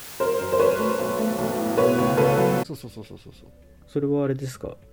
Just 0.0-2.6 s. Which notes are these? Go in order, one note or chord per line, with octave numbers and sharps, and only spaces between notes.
F#2 A#4 C5
F#2
C5
F#2 B4 C#5
A3
B1
A3
B1
A2
B2 B4 C#5
C#2
C#2 A4 B4
F#3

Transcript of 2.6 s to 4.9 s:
そうそうそうそうそうそう。それはあれですか？